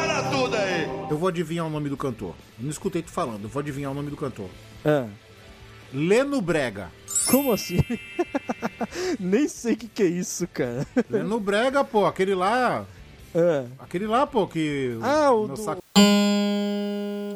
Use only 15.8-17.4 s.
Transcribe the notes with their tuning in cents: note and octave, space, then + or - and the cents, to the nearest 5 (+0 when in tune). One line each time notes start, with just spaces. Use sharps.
G#3 -30